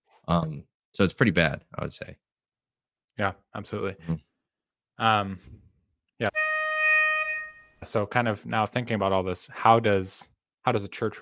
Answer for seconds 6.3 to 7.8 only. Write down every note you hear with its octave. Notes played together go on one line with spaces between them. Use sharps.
D#5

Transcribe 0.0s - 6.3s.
um so it's pretty bad i would say. Yeah absolutely. Mm-hmm. um yeah